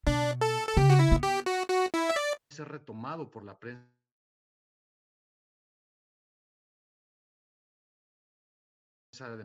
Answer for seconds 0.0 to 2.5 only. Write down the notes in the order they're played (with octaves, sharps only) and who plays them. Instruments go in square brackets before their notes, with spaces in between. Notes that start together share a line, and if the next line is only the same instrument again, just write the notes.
[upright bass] B2 [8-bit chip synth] D4
[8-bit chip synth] A4
A4
[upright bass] C#3 [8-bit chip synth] G4
[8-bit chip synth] F#4
E4
[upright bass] B3
[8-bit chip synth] G4
F#4
F#4
E4
E5
D5